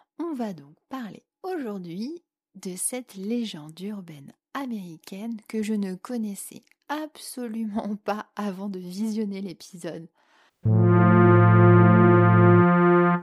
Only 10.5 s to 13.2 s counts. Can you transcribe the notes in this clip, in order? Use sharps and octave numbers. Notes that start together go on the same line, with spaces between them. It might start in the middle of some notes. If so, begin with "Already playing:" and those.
A2 F3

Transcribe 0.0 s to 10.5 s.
On va donc parler aujourd'hui de cette légende urbaine américaine que je ne connaissais absolument pas avant de visionner l'épisode